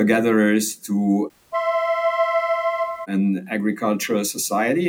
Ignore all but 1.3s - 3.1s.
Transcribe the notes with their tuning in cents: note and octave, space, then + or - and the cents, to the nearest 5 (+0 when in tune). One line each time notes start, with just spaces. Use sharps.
E5 +15 C6 +0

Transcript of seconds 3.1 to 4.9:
an agricultural society.